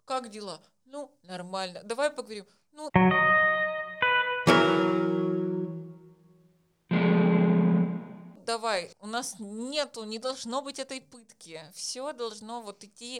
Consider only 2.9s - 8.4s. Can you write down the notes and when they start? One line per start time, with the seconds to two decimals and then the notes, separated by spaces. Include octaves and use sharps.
2.96 F#3
3.11 D#5
4.02 B4
4.47 E3 F#3 A#4
6.91 F3 G#3 A3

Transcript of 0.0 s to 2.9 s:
Как дела? Ну, нормально. Давай поговорим. Ну,